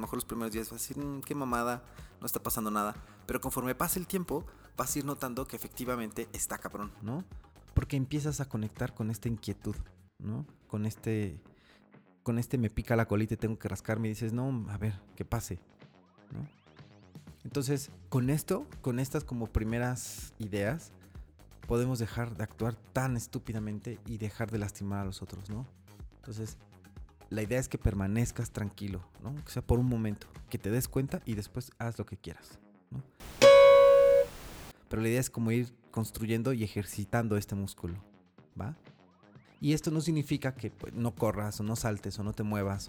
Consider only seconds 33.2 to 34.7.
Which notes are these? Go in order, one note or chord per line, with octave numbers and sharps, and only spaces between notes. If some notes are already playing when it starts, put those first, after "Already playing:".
B4 C#5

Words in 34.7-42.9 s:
Pero la idea es como ir construyendo y ejercitando este músculo, ¿va? Y esto no significa que pues, no corras o no saltes o no te muevas